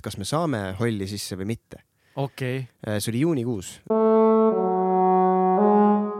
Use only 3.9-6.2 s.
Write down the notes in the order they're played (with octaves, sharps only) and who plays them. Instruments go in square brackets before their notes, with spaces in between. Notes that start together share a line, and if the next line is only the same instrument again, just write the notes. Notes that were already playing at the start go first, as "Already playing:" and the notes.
Already playing: [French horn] A3
F#3
G#3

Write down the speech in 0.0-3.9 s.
kas me saame holli sisse või mitte. okei okay.. see oli juunikuus